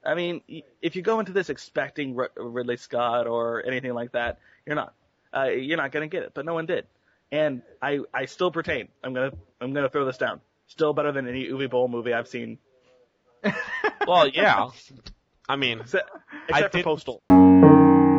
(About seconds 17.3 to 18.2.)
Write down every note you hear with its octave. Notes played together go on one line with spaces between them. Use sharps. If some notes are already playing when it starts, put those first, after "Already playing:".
Already playing: F#2 A#3
D#3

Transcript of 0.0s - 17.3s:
I mean, y- if you go into this expecting R- Ridley Scott or anything like that, you're not. Uh, you're not gonna get it. But no one did, and I I still pertain. I'm gonna I'm gonna throw this down. Still better than any Uwe Boll movie I've seen, Well, yeah. I mean, except, I except for didn't- Postal.